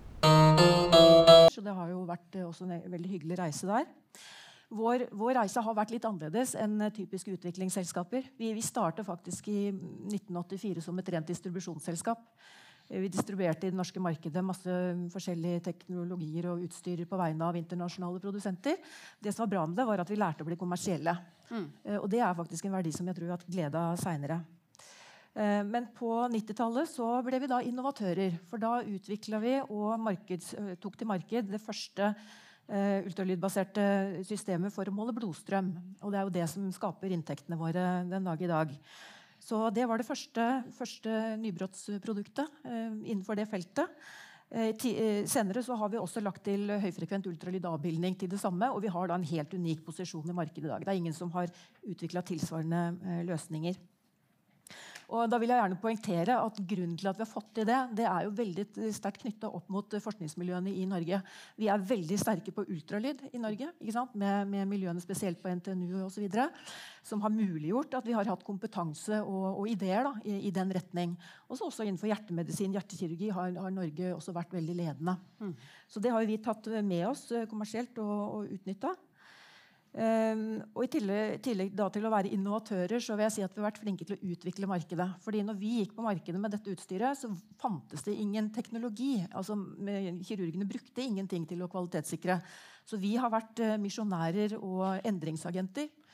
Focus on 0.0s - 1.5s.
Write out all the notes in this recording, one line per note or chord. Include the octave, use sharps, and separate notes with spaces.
D#3 D#4
F3 F4
E3 E4
E3 E4